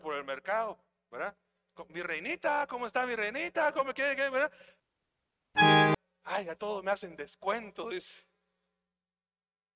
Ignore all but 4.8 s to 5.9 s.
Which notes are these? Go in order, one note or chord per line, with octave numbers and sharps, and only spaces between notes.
D#3 G#3 G4 G#5